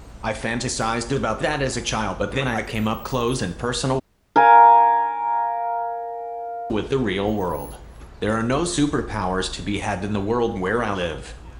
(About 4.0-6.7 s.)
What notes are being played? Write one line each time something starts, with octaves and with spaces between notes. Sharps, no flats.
A#4 F5 G#5